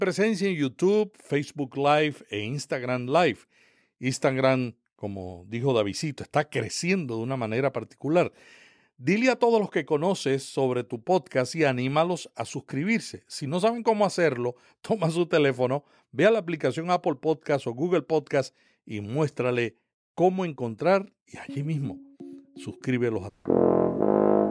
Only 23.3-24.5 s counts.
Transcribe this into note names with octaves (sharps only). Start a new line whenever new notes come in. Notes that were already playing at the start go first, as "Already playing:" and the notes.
F1
G#1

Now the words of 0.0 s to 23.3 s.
presencia en YouTube, Facebook Live e Instagram Live. Instagram, como dijo Davidito, está creciendo de una manera particular. Dile a todos los que conoces sobre tu podcast y anímalos a suscribirse. Si no saben cómo hacerlo, toma su teléfono, ve a la aplicación Apple Podcast o Google Podcast y muéstrale cómo encontrar y allí mismo suscríbelos a